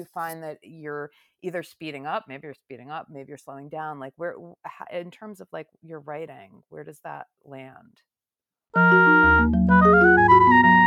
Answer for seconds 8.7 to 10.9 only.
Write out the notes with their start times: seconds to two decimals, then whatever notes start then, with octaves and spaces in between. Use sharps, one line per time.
8.75 F3 A#4
8.92 F#4
9.07 D#4
9.23 D#2
9.38 A#3
9.54 F#3
9.69 F#3 B4
9.81 D#5
9.85 G#4
9.93 F5
10.01 F4 F#5
10.17 G#2 G#5
10.28 B5
10.32 F#4
10.40 B5
10.47 B3 A#5
10.63 F#3 A#5